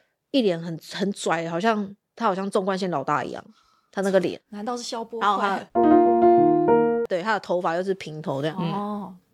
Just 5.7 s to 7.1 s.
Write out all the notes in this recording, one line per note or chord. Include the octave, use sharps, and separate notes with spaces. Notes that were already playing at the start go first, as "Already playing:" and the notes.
A#3 F4
D#4
F4
A#3
F4
D#3
A#3 A#4